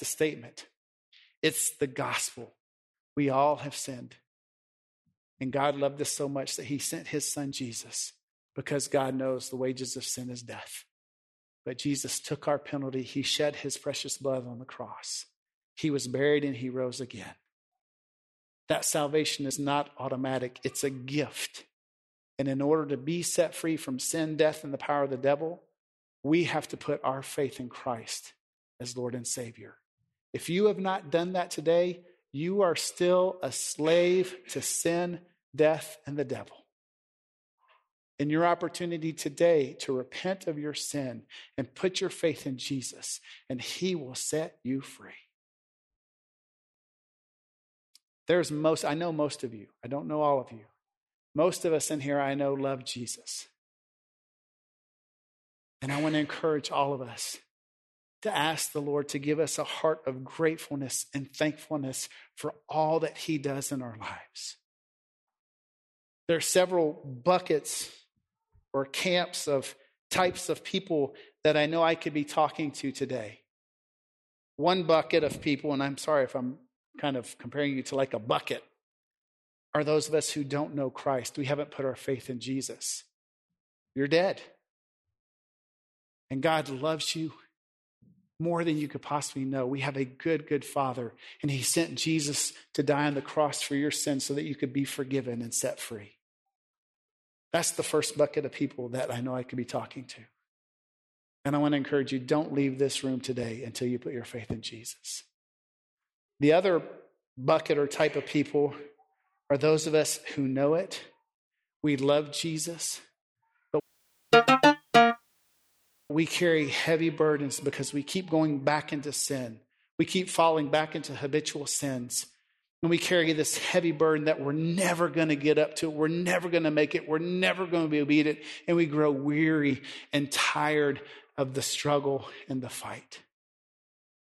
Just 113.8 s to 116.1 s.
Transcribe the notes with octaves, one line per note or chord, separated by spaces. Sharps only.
A#3 A#4
C4 C5
D4 D5
A#3 A#4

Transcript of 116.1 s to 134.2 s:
we carry heavy burdens because we keep going back into sin. We keep falling back into habitual sins. And we carry this heavy burden that we're never going to get up to. We're never going to make it. We're never going to be obedient. And we grow weary and tired of the struggle and the fight.